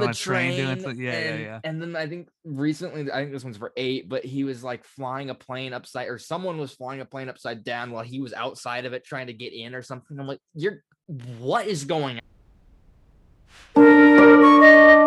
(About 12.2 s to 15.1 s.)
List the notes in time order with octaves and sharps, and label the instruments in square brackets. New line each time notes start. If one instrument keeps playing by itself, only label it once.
[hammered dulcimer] D4 [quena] A#4
[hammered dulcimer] D5
[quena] C#6
D#5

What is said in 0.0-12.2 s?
on the a train, doing train, it. Yeah, and, yeah, yeah. And then I think recently, I think this one's for eight, but he was like flying a plane upside, or someone was flying a plane upside down while he was outside of it trying to get in or something. I'm like, you're what is going